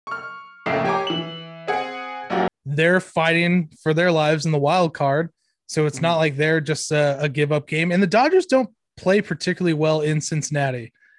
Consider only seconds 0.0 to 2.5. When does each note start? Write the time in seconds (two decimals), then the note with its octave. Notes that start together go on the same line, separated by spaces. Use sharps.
0.07 C#6 F6
0.66 F2 A2 C#3 A3 A#3 C7
0.85 G4 C#5 G5 G#5 A#5 D6
1.07 E3 F#7
1.68 C4 G#4 F#5
2.30 A#1 F#2 A#3 F#4 G4